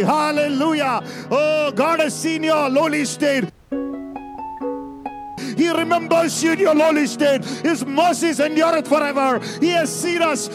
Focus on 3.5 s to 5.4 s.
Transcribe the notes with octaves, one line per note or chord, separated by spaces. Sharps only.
C#4 F#4 B4 C#5
E5
G#5
A5
C#4 G#4 B4 A5
G#5